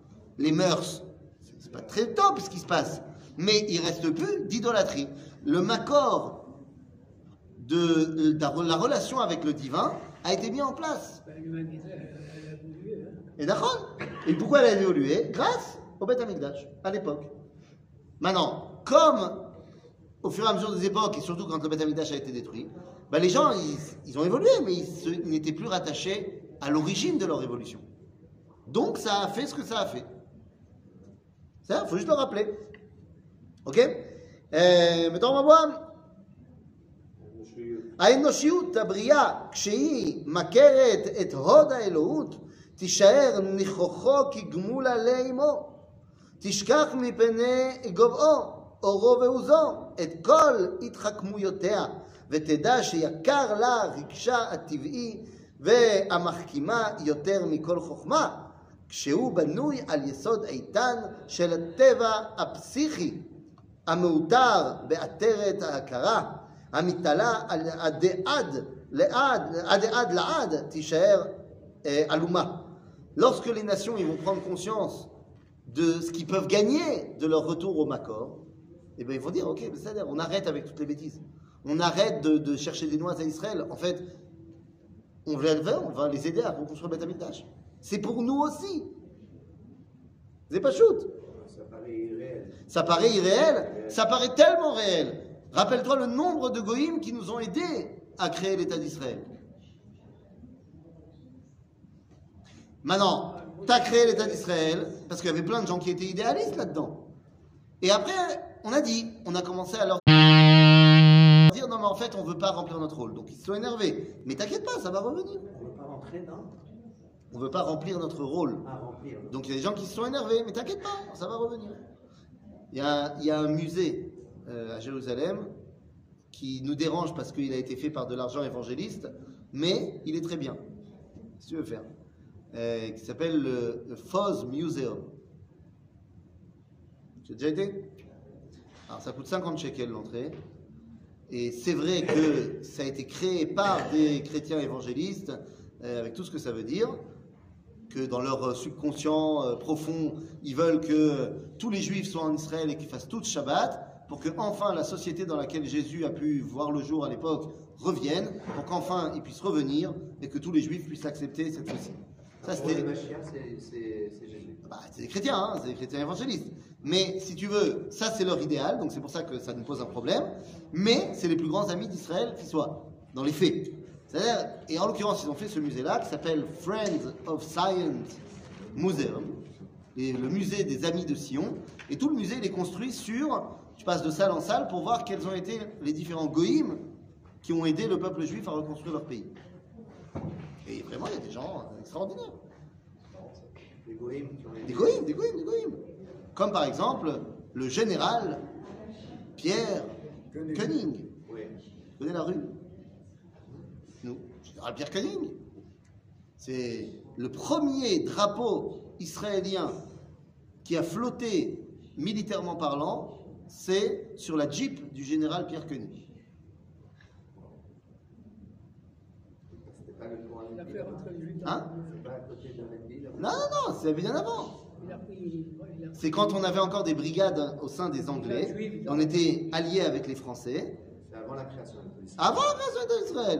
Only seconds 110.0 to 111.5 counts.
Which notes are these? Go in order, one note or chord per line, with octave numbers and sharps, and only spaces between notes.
D#3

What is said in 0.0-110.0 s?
Les mœurs, c'est pas très top ce qui se passe. Mais il reste plus d'idolâtrie. Le Makor de, de la la relation avec le divin a été mis en place. Et d'accord Et pourquoi elle a évolué? Grâce au Beth Amikdash, à l'époque. Maintenant, comme au fur et à mesure des époques, et surtout quand le Beth Amikdash a été détruit, ben les gens, ils, ils ont évolué, mais ils se- ils n'étaient plus rattachés à l'origine de leur évolution. Donc ça a fait ce que ça a fait. Ça, il faut juste le rappeler. Ok Euh, Maintenant, on va voir. האנושיות הבריאה, כשהיא מכרת את הוד האלוהות, תישאר נכוחו כגמול עלי אמו. תשכח מפני גובהו, אורו ועוזו, את כל התחכמויותיה, ותדע שיקר לה רגשה הטבעי והמחכימה יותר מכל חוכמה, כשהוא בנוי על יסוד איתן של הטבע הפסיכי, המעוטר בעטרת ההכרה, המתעלה על עד עד לעד, עד עד לעד, תישאר euh, עלומה. Lorsque les nations ils vont prendre conscience de ce qu'ils peuvent gagner de leur retour au Makor, eh ben ils vont dire ok, c'est-à-dire on arrête avec toutes les bêtises. On arrête de, de chercher des noix à Israël. En fait, on va, on va les aider à reconstruire Beth Amikdash. C'est pour nous aussi. C'est pas shoot. Ça paraît irréel. Ça paraît irréel, ça paraît tellement réel. Rappelle-toi le nombre de goïms qui nous ont aidés à créer l'État d'Israël. Maintenant, tu as créé l'État d'Israël parce qu'il y avait plein de gens qui étaient idéalistes là-dedans. Et après, on a dit, on a commencé à leur